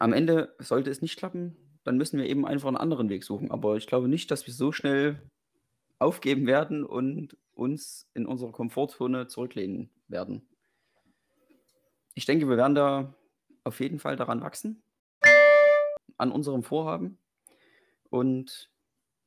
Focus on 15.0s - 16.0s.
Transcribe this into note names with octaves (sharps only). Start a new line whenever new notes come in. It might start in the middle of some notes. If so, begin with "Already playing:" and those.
D5 A6 C7